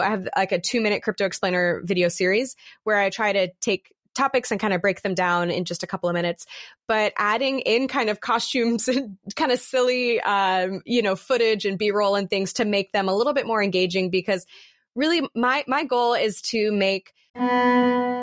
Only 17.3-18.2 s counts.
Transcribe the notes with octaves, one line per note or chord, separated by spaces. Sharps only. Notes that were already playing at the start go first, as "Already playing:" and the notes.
B3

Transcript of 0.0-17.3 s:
I have like a two minute crypto explainer video series where I try to take topics and kind of break them down in just a couple of minutes. But adding in kind of costumes and kind of silly, um, you know, footage and B roll and things to make them a little bit more engaging because really my, my goal is to make